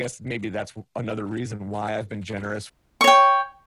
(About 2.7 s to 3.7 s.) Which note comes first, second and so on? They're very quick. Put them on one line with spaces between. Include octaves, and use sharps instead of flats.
C#6 C#5 G5